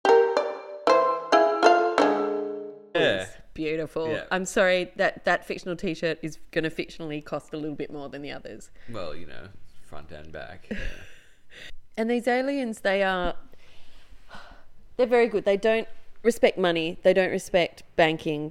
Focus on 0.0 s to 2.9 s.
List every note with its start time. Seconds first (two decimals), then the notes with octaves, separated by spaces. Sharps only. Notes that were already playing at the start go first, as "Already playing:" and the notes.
0.05 G4 A#4
0.37 D5
0.87 E3 C5
1.32 E4 G#4 F5
1.63 F4 A4 F5
1.98 D3 F#3 G#3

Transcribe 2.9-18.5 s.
Yeah. Beautiful. Yeah. I'm sorry that that fictional T-shirt is going to fictionally cost a little bit more than the others. Well, you know, front and back. yeah. And these aliens, they are they're very good. They don't respect money. They don't respect banking.